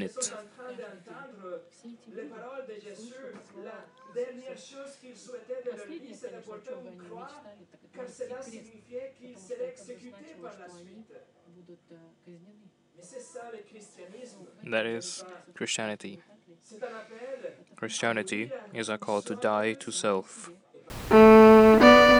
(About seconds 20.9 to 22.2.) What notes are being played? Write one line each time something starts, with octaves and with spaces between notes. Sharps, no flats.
A3
B3 D5